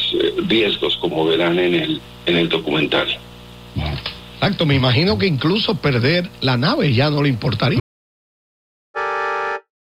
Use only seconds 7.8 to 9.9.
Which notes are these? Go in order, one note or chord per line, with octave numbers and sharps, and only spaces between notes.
G4 A4 A#4 D5 G#5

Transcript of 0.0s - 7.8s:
eh, riesgos, como verán en el, en el documental. Exacto, me imagino que incluso perder la nave ya no le importaría.